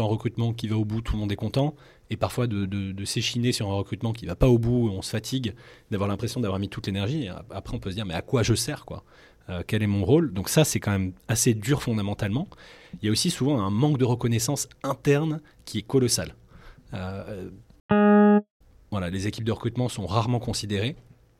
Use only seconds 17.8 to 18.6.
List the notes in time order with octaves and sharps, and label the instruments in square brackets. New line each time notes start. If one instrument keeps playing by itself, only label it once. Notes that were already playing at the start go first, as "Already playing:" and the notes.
[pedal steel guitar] G#3